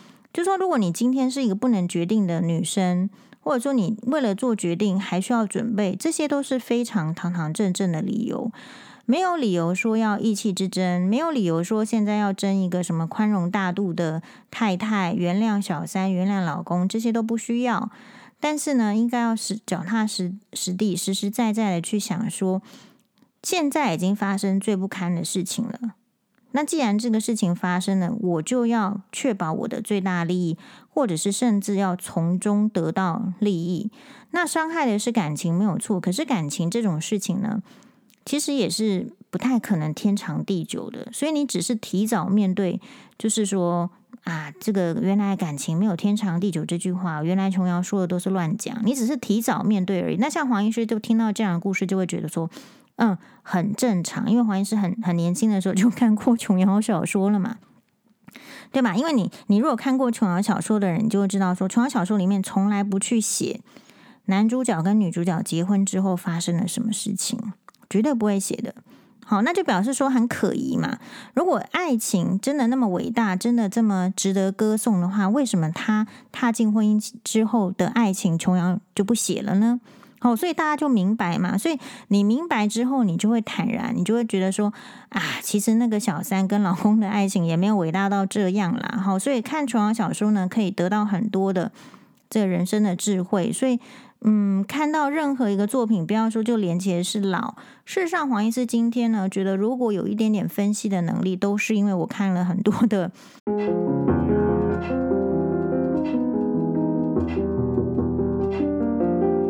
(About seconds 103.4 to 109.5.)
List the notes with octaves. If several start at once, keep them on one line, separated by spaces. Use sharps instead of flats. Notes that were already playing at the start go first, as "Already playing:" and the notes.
G#3
F3
C#3
E2
G#3
F3
F4
C4
G3
E3
F4
C4
D#4
B3
G#3
E3
D#4
B3
E2
G3
B2
E2
E2
G3
G4
D4
A#3
F3
G4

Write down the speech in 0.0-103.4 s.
就说如果你今天是一个不能决定的女生。或者说，你为了做决定还需要准备，这些都是非常堂堂正正的理由，没有理由说要意气之争，没有理由说现在要争一个什么宽容大度的太太，原谅小三，原谅老公，这些都不需要。但是呢，应该要实脚踏实实地、实实在在的去想说，现在已经发生最不堪的事情了。那既然这个事情发生了，我就要确保我的最大利益，或者是甚至要从中得到利益。那伤害的是感情没有错，可是感情这种事情呢，其实也是不太可能天长地久的。所以你只是提早面对，就是说啊，这个原来感情没有天长地久这句话，原来琼瑶说的都是乱讲。你只是提早面对而已。那像黄医师就听到这样的故事，就会觉得说。嗯，很正常，因为黄医师很很年轻的时候就看过琼瑶小说了嘛，对吧？因为你你如果看过琼瑶小说的人，就会知道说，琼瑶小说里面从来不去写男主角跟女主角结婚之后发生了什么事情，绝对不会写的。好，那就表示说很可疑嘛。如果爱情真的那么伟大，真的这么值得歌颂的话，为什么他踏进婚姻之后的爱情，琼瑶就不写了呢？哦，所以大家就明白嘛。所以你明白之后，你就会坦然，你就会觉得说啊，其实那个小三跟老公的爱情也没有伟大到这样啦。好，所以看琼瑶小说呢，可以得到很多的这个人生的智慧。所以，嗯，看到任何一个作品，不要说就连结是老。事实上，黄医师今天呢，觉得如果有一点点分析的能力，都是因为我看了很多的